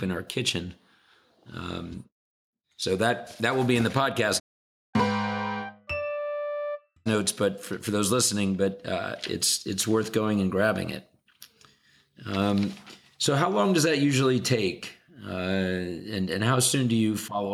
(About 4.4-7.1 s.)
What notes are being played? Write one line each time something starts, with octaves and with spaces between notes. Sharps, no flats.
G#2 B4 G5
D5 E7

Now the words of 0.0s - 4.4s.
in our kitchen. Um, so that that will be in the podcast